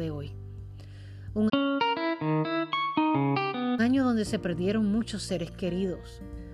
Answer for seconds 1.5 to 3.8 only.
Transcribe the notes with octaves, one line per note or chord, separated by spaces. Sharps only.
C#4
A#4
E4
D#3
E4
C#6
D#4
C#3
G4
B3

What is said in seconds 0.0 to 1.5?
de hoy. Un